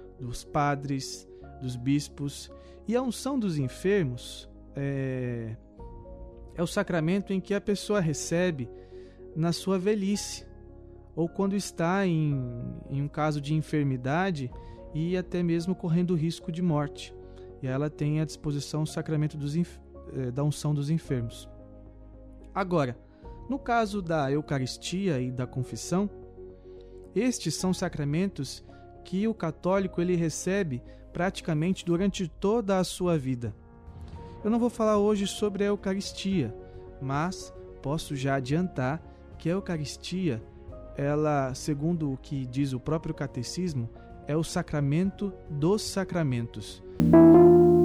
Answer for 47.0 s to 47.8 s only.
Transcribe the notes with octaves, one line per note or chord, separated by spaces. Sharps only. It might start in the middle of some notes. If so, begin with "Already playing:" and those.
Already playing: E2 E3 A#3 D4
E4
F4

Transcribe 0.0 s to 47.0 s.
dos padres, dos bispos, e a unção dos enfermos é, é o sacramento em que a pessoa recebe na sua velhice. Ou quando está em, em um caso de enfermidade e até mesmo correndo risco de morte. E ela tem à disposição o sacramento dos, eh, da unção dos enfermos. Agora, no caso da Eucaristia e da confissão, estes são sacramentos que o católico ele recebe praticamente durante toda a sua vida. Eu não vou falar hoje sobre a Eucaristia, mas posso já adiantar que a Eucaristia, ela, segundo o que diz o próprio catecismo, é o sacramento dos sacramentos.